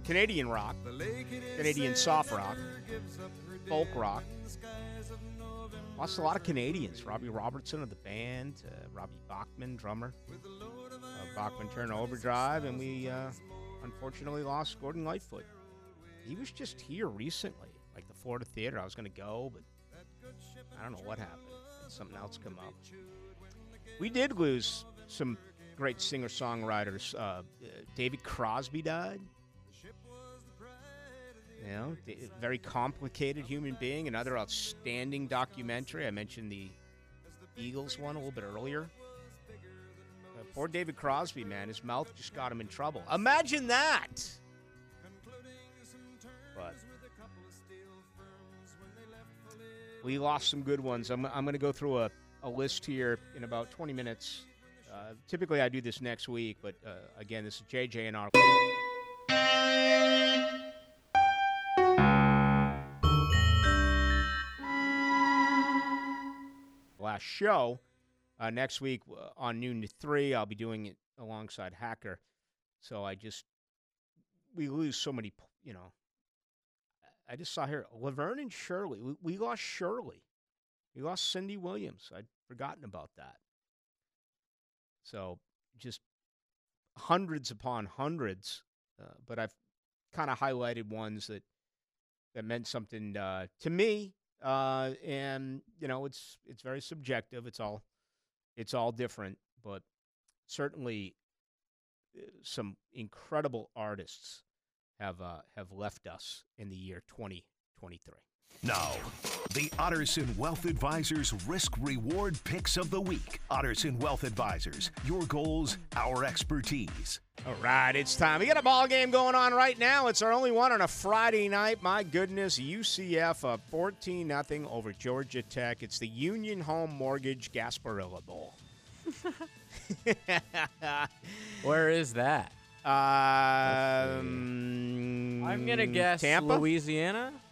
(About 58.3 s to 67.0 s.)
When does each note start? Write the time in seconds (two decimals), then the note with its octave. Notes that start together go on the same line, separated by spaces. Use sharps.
58.34 B4
59.30 C4 D#5
61.15 G5
61.77 F#4
61.98 C#2
63.03 D#2 D3 D#3 C#6 E6 G7
63.30 E2 A2 A#6 F#7
63.63 C2 D4 E6 G6 A#6
64.10 A6
64.62 C#4 B5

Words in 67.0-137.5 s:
last show. Uh, next week uh, on noon to three, I'll be doing it alongside Hacker. So I just we lose so many, you know. I just saw here Laverne and Shirley. We, we lost Shirley. We lost Cindy Williams. I'd forgotten about that. So just hundreds upon hundreds, uh, but I've kind of highlighted ones that that meant something uh, to me. Uh, and you know, it's it's very subjective. It's all it's all different, but certainly uh, some incredible artists have uh, have left us in the year 2023. Now, the Otterson Wealth Advisors Risk Reward Picks of the Week. Otterson Wealth Advisors, your goals, our expertise. All right, it's time. We got a ball game going on right now. It's our only one on a Friday night. My goodness, UCF up 14 0 over Georgia Tech. It's the Union Home Mortgage Gasparilla Bowl. Where is that? Um, I'm gonna guess Tampa. Louisiana.